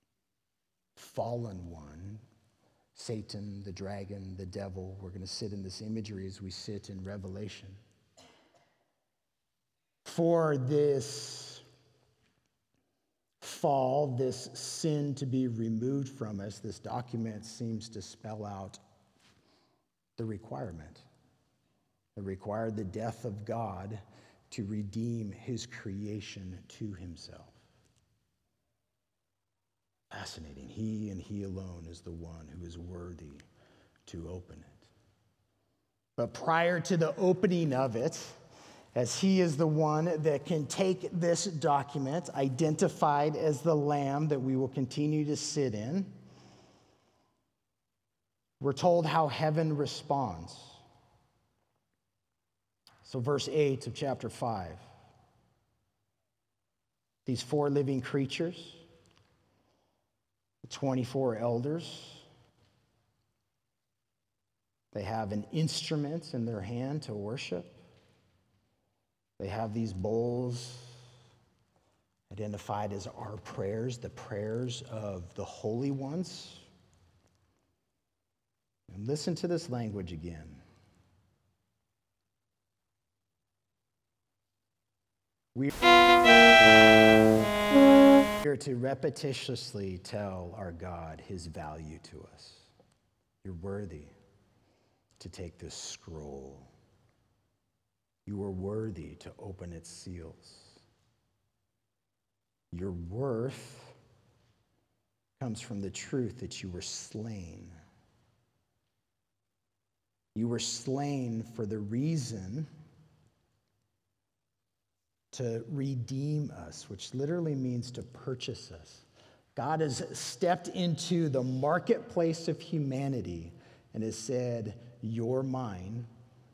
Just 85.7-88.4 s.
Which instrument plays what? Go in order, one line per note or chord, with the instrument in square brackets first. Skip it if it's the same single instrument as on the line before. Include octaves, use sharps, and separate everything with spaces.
[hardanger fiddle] B3 F4
[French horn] A#3 [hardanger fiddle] E5 G5
[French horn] A2
[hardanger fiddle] G#3
[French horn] C#4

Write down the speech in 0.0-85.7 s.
fallen one Satan, the dragon, the devil. We're going to sit in this imagery as we sit in Revelation. For this fall, this sin to be removed from us, this document seems to spell out the requirement. It required the death of God to redeem his creation to himself. Fascinating. He and He alone is the one who is worthy to open it. But prior to the opening of it, as He is the one that can take this document, identified as the Lamb that we will continue to sit in, we're told how heaven responds. So, verse 8 of chapter 5 these four living creatures the 24 elders. They have an instrument in their hand to worship. They have these bowls identified as our prayers, the prayers of the holy ones. And listen to this language again. We